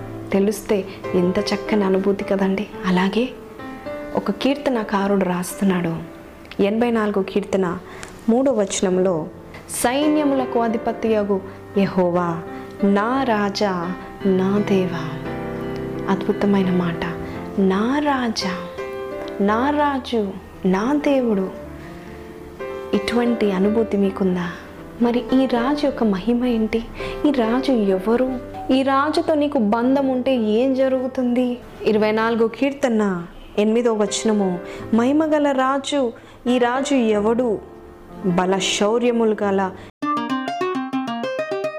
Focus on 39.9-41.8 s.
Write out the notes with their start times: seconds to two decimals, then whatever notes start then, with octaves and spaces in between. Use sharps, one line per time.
40.02 D4
40.17 A#3
40.29 C4
40.48 F5
40.61 F#4
40.75 C4
40.93 C4
41.07 A#3
41.23 C5
41.39 D#5
41.51 G4
41.64 D#5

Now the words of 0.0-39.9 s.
తెలిస్తే ఎంత చక్కని అనుభూతి కదండి. అలాగే ఒక కీర్తనకారుడు రాస్తున్నాడు. ఎనభై నాలుగు కీర్తన మూడో వచనంలో సైన్యములకు అధిపతియగు యహోవా నా రాజా నా దేవా. అద్భుతమైన మాట. నా రాజా నా రాజు నా దేవుడు. ఇటువంటి అనుభూతి మీకుందా? మరి ఈ రాజు యొక్క మహిమ ఏంటి? ఈ రాజు ఎవరు? ఈ రాజుతో నీకు బంధం ఉంటే ఏం జరుగుతుంది? ఇరవై నాలుగో కీర్తన ఎనిమిదో వచనము. మహిమగల రాజు ఈ రాజు ఎవడు? బల శౌర్యములు గల